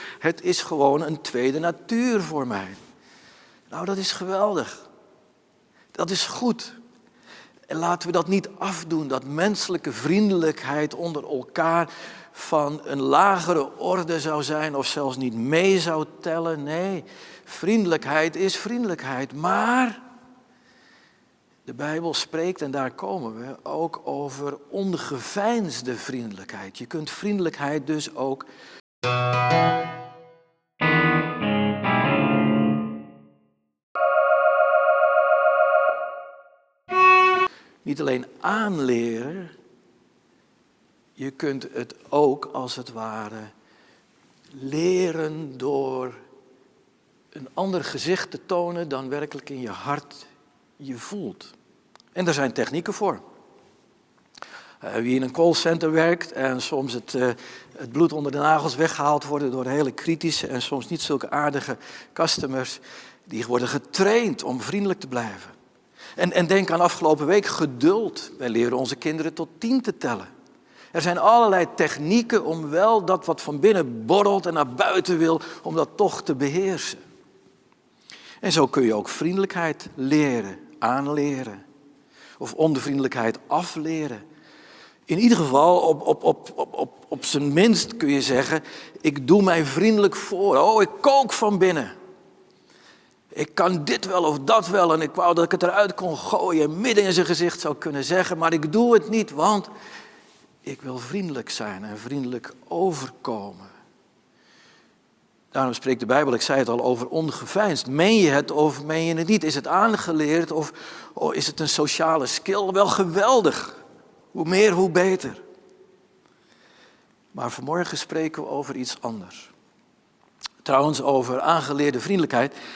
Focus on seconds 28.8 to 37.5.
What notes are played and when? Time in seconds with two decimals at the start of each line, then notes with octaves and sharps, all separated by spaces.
29.03 B2
29.33 B3
29.50 E3
30.81 E2 D3 D#3 B3 B4
31.41 G#2 C#3 G#3
31.83 B1 G3 G#3 E4
32.04 D2 A2 C#3 F3
33.95 C#5 D#5 F5
36.91 F#4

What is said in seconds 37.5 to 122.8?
niet alleen aanleren, je kunt het ook als het ware leren door een ander gezicht te tonen dan werkelijk in je hart je voelt. En daar zijn technieken voor. Uh, wie in een callcenter werkt en soms het, uh, het bloed onder de nagels weggehaald worden door hele kritische en soms niet zulke aardige customers, die worden getraind om vriendelijk te blijven. En, en denk aan afgelopen week geduld. Wij leren onze kinderen tot tien te tellen. Er zijn allerlei technieken om wel dat wat van binnen borrelt en naar buiten wil, om dat toch te beheersen. En zo kun je ook vriendelijkheid leren, aanleren. Of onvriendelijkheid afleren. In ieder geval, op, op, op, op, op, zijn minst kun je zeggen, ik doe mij vriendelijk voor. Oh, ik kook van binnen. Ik kan dit wel of dat wel en ik wou dat ik het eruit kon gooien, midden in zijn gezicht zou kunnen zeggen, maar ik doe het niet, want ik wil vriendelijk zijn en vriendelijk overkomen. Daarom spreekt de Bijbel, ik zei het al, over ongeveinsd. Meen je het of meen je het niet? Is het aangeleerd of oh, is het een sociale skill? Wel geweldig. Hoe meer, hoe beter. Maar vanmorgen spreken we over iets anders. Trouwens, over aangeleerde vriendelijkheid.